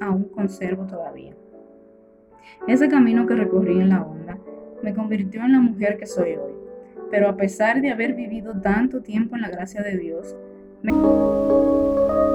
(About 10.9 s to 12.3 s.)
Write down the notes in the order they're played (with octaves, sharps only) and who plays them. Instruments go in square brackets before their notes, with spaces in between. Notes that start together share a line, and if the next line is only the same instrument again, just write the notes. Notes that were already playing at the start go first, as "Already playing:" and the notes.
Already playing: [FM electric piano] D#2 G#3 C#4 D#4 A#4 D#5
G#4 C#5
G#4 C#5
C#5
D#5